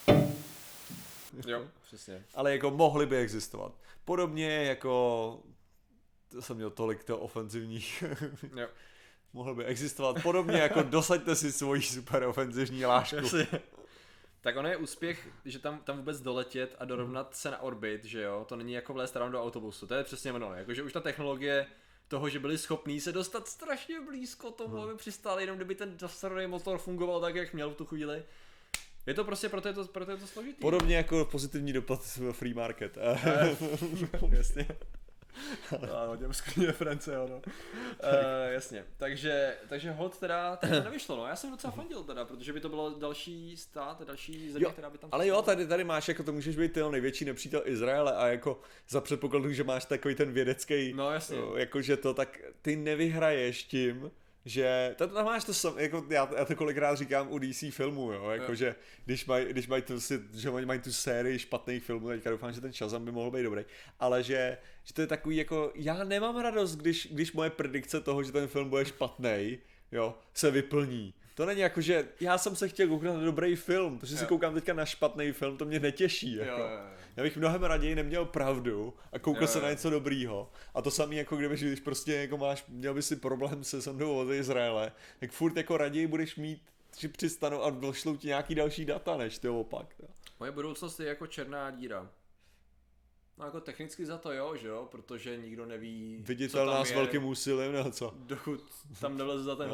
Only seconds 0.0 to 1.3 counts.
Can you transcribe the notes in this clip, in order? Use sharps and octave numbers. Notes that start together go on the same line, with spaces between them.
G2 A#2 D3 D#3